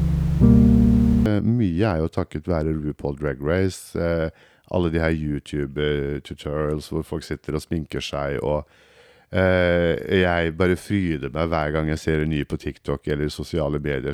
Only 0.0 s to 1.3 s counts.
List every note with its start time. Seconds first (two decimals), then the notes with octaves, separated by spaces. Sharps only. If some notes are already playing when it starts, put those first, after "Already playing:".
Already playing: C#2 C#3 E3
0.40 C#2 B2 G3 A#3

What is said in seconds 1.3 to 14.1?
mye er jo takket være RuPaul Drag Race. alle de her YouTube-tutorials hvor folk sitter og sminker seg og jeg bare fryder meg hver gang jeg ser en ny på TikTok eller sosiale medier